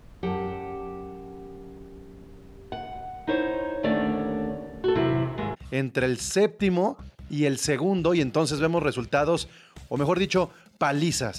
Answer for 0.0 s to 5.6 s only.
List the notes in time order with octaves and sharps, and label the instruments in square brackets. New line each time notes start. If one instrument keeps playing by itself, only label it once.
[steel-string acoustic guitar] F#2 G4 F#5 A5
[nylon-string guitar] F#5
D#4 E4 C5 C#5
D#2 D3 A3 C#4 D5
F#4 A4
E2 C3 F#3 E4
D#2 G#2 G#3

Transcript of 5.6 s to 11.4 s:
entre el séptimo y el segundo, y entonces vemos resultados, o mejor dicho, palizas.